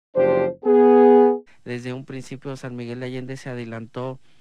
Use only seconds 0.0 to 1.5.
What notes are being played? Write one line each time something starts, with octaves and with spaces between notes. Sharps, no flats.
F#1 F3 D4 G4 C5
B3 G#4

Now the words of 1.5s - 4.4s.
desde un principio San Miguel de Allende se adelantó